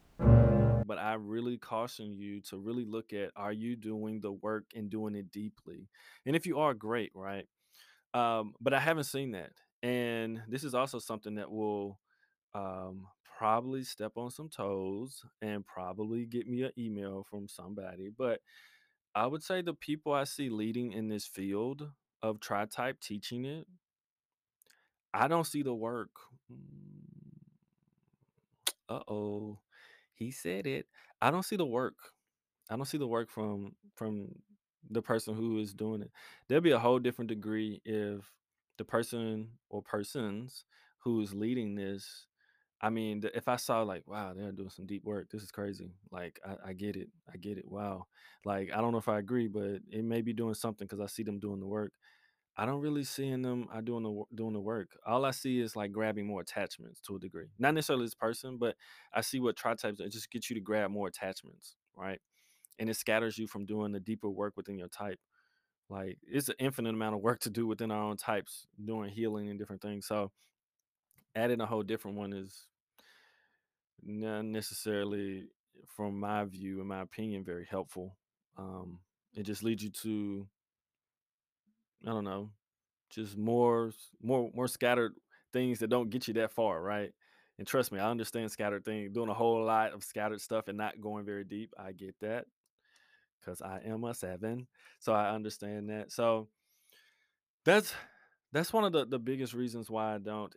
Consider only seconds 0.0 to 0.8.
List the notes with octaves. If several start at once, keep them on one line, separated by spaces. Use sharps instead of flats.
C#2 A#2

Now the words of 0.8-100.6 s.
But I really caution you to really look at are you doing the work and doing it deeply? And if you are, great, right? Um, but I haven't seen that. And this is also something that will um probably step on some toes and probably get me an email from somebody. But I would say the people I see leading in this field of tri-type teaching it, I don't see the work. Mm, Uh-oh. He said it. I don't see the work. I don't see the work from from the person who is doing it. There'll be a whole different degree if the person or persons who is leading this I mean, if I saw like, wow, they're doing some deep work. This is crazy. Like, I, I get it. I get it. Wow. Like, I don't know if I agree, but it may be doing something because I see them doing the work. I don't really seeing them I doing the doing the work. All I see is like grabbing more attachments to a degree. Not necessarily this person, but I see what tri types it just gets you to grab more attachments, right? And it scatters you from doing the deeper work within your type. Like it's an infinite amount of work to do within our own types, doing healing and different things. So adding a whole different one is not necessarily, from my view, in my opinion, very helpful. Um, it just leads you to I don't know, just more more more scattered things that don't get you that far, right? And trust me, I understand scattered things, doing a whole lot of scattered stuff and not going very deep. I get that. because I am a seven. So I understand that. So that's that's one of the, the biggest reasons why I don't.